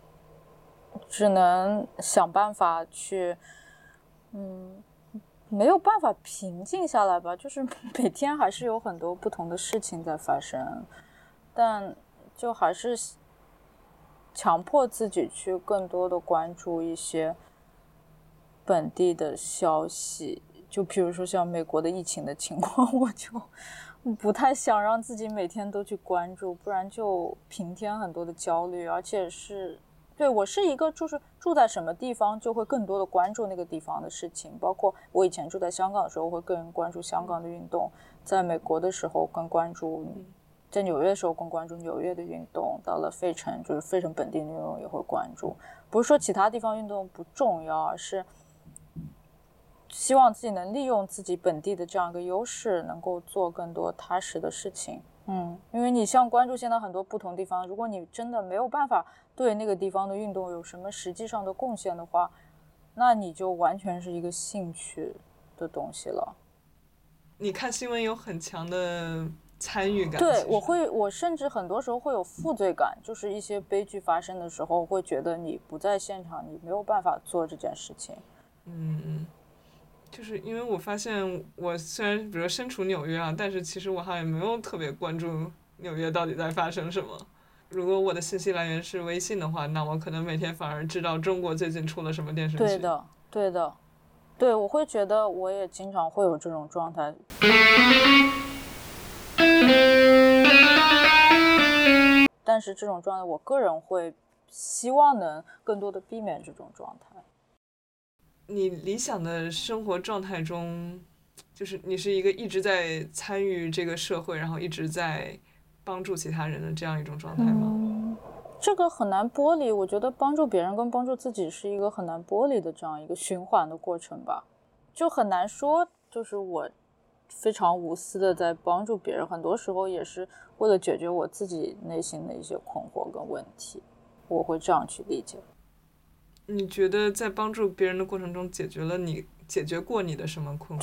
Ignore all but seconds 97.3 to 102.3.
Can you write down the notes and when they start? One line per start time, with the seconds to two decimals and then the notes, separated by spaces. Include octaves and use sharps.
97.43 G#3
97.49 A3
97.77 B3
97.90 C4
98.04 C#4
99.40 E4
99.61 B3
99.68 C4
100.44 D4
100.50 C#4
100.63 D4
100.76 D#4
100.90 D4
101.04 D#4
101.31 E4
101.59 D4
101.86 C#4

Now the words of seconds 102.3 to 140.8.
但是这种状态，我个人会希望能更多的避免这种状态。你理想的生活状态中？就是你是一个一直在参与这个社会，然后一直在帮助其他人的这样一种状态吗？这个很难剥离。我觉得帮助别人跟帮助自己是一个很难剥离的这样一个循环的过程吧。就很难说，就是我非常无私的在帮助别人，很多时候也是为了解决我自己内心的一些困惑跟问题，我会这样去理解。你觉得在帮助别人的过程中，解决了你解决过你的什么困惑？